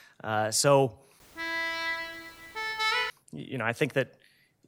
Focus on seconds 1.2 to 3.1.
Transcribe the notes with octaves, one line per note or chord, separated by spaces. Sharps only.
E4
A4
A4
B4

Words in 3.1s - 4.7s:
you know, I think that